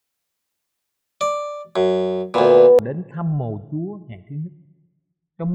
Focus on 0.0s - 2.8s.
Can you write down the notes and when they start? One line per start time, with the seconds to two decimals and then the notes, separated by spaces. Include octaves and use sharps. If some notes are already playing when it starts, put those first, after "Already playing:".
1.21 D5
1.76 F#2
2.34 D2 A#2 B3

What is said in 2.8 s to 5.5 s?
đến thăm mồ Chúa ngày thứ nhất. Trong